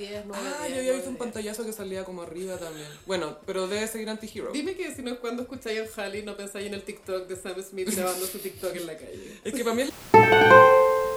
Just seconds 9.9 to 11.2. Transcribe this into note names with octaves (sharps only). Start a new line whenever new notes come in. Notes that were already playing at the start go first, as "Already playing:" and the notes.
A4
G5
F#5
G5
C5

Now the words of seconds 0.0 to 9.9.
10, 9, Ah, 10. yo había visto 9, un 10. pantallazo que salía como arriba también. Bueno, pero debe seguir Anti-Hero. Dime que si no cuando escucháis en Halley no pensáis en el TikTok de Sam Smith grabando su TikTok en la calle. Es que para mí es